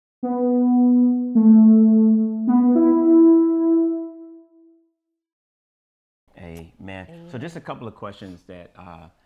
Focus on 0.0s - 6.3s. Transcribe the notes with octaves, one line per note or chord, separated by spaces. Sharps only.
B3
A3
B3
E4